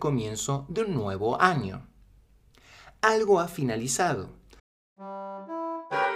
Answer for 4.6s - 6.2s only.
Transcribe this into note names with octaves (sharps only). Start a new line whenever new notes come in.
G3
E4
A3 G4 A#4 B4 C#5 G5